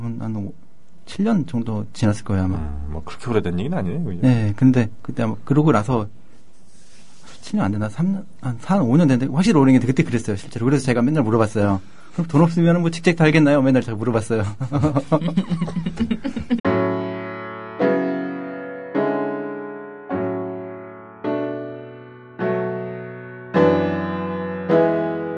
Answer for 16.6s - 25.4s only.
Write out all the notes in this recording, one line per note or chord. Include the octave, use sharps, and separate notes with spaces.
A2 F#3 C#4
C#3 F#3 B3 E4
D3 G#3 C#4 E4
A2 F#3 C#4 F#4
B2 A3 D4
B2 F#3 A3
F#2 E3 B3 D4
E3 G#3 B3 E4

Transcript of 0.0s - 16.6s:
한, 한 7년 정도 지났을 거예요 아마. 음, 뭐, 그렇게 오래된 얘기는 아니에요, 그죠? 네, 근데 그때 아마 그러고 나서 7년 안 되나? 3년, 한 4, 5년 됐는데 확실히 오래 됐는데 그때 그랬어요, 실제로. 그래서 제가 맨날 물어봤어요. 그럼 돈 없으면 뭐 직책 달겠나요? 맨날 제가 물어봤어요.